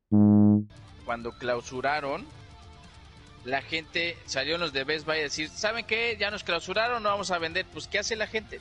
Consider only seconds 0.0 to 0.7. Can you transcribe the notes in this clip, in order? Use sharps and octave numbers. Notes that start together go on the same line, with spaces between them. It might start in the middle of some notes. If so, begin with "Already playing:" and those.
G#2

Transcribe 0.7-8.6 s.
cuando clausuraron, la gente salió los de Best Buy a decir, ¿saben qué? Ya nos clausuraron, no vamos a vender. Pues, ¿qué hace la gente?